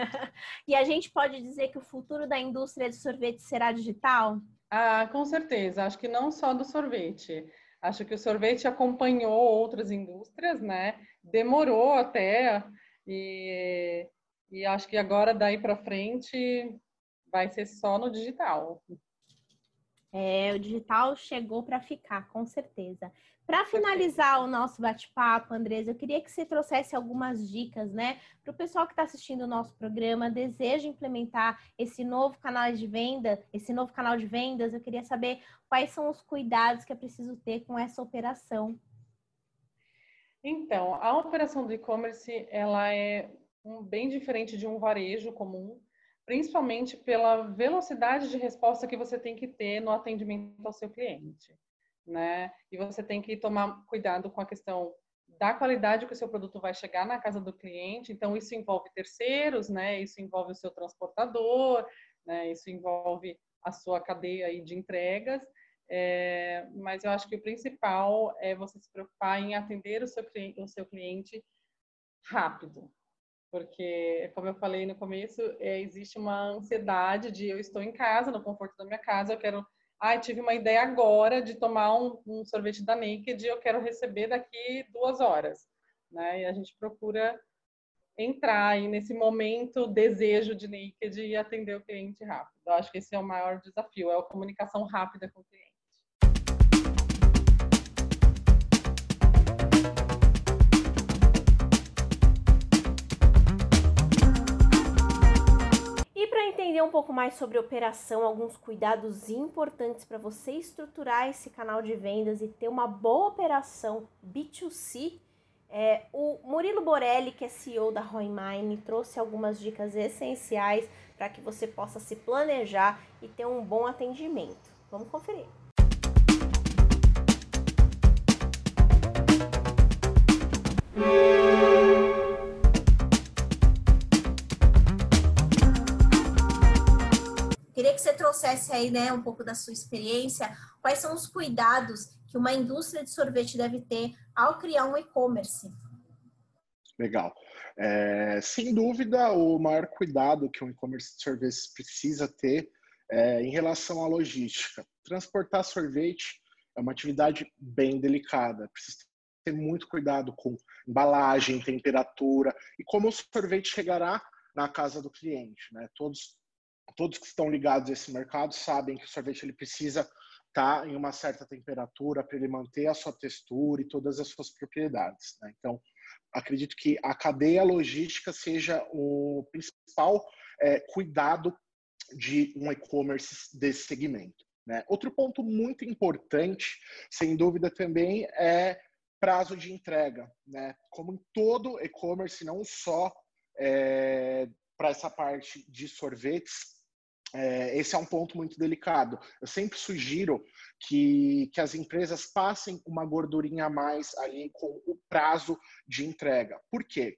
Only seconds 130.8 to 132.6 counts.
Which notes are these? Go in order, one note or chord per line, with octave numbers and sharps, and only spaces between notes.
A3 G4 G#4 C#5